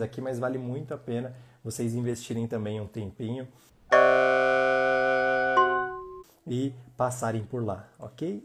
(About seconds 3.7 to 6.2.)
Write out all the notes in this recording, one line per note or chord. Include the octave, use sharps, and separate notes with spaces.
C3 D5 D#5 F#5 C#6
F#4 C6